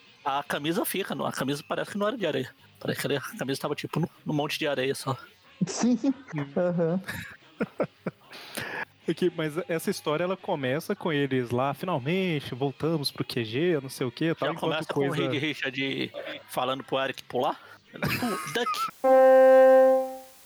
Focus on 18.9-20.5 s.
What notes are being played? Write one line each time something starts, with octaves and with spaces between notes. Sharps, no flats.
C4